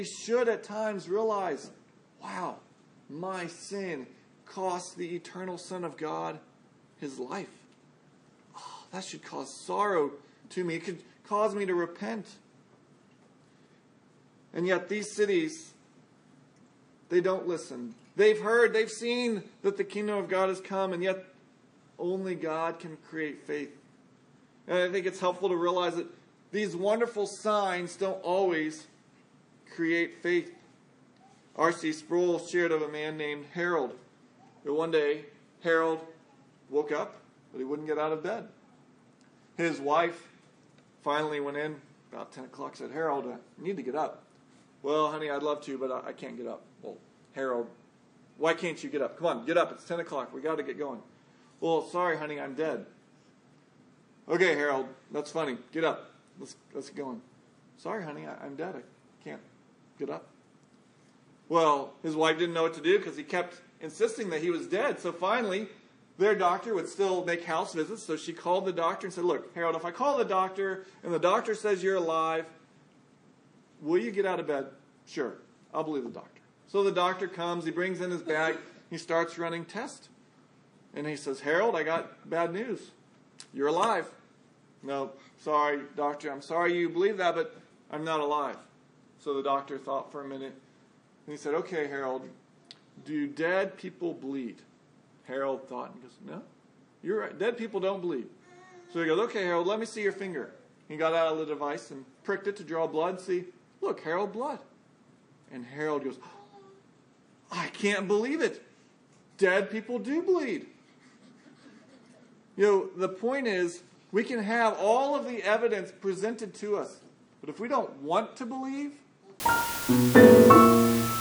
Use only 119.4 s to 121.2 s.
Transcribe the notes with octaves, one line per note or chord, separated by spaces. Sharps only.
A#5 F6
B2
F#2 A#2 A3 B3 G4 A6
A#2 A#3 E4 C#6 E6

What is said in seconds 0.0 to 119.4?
should at times realize wow, my sin cost the eternal Son of God his life ah, that should cause sorrow to me. It could cause me to repent. And yet, these cities, they don't listen. They've heard, they've seen that the kingdom of God has come, and yet only God can create faith. And I think it's helpful to realize that these wonderful signs don't always create faith. R.C. Sproul shared of a man named Harold. That one day, Harold woke up, but he wouldn't get out of bed. His wife finally went in about 10 o'clock, said, Harold, I need to get up. Well, honey, I'd love to, but I, I can't get up. Well, Harold, why can't you get up? Come on, get up. It's 10 o'clock. We got to get going. Well, sorry, honey, I'm dead. Okay, Harold, that's funny. Get up. Let's, let's get going. Sorry, honey, I, I'm dead. I can't get up. Well, his wife didn't know what to do because he kept insisting that he was dead. So finally, their doctor would still make house visits. So she called the doctor and said, Look, Harold, if I call the doctor and the doctor says you're alive, will you get out of bed? Sure, I'll believe the doctor. So the doctor comes, he brings in his bag, he starts running tests. And he says, Harold, I got bad news. You're alive. No, sorry, doctor, I'm sorry you believe that, but I'm not alive. So the doctor thought for a minute. And he said, Okay, Harold, do dead people bleed? Harold thought and goes, No, you're right. Dead people don't bleed. So he goes, Okay, Harold, let me see your finger. He got out of the device and pricked it to draw blood. See, look, Harold, blood. And Harold goes, I can't believe it. Dead people do bleed. You know, the point is, we can have all of the evidence presented to us, but if we don't want to believe,